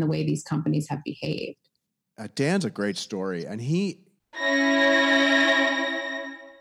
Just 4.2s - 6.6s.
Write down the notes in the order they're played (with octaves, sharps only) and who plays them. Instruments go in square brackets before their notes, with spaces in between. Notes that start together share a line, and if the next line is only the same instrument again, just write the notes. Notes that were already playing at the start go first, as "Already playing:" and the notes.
[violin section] C#4 E4 A#6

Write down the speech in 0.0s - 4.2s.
the way these companies have behaved. Uh, Dan's a great story, and he,